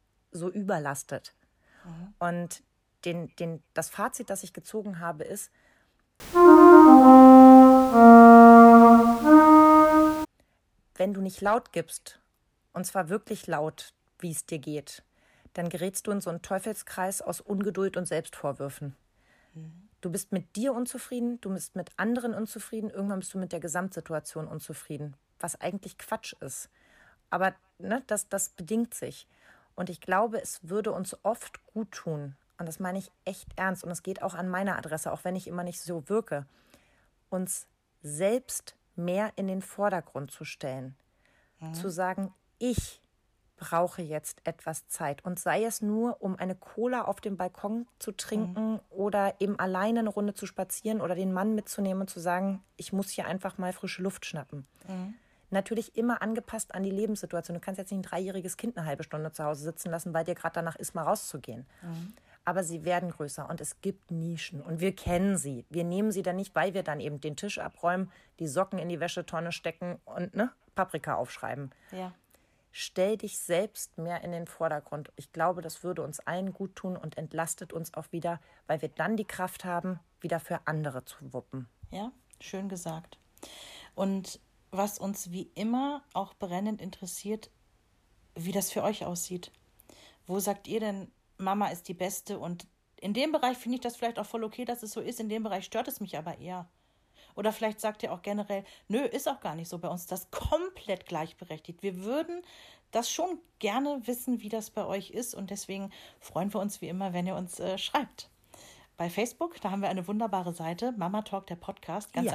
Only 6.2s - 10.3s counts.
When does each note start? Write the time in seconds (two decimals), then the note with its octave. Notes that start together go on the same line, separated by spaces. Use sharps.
6.34 F4
6.46 D#4
6.56 F4
6.71 D#4
6.87 C4
7.01 C4
7.90 A#3
9.24 D#4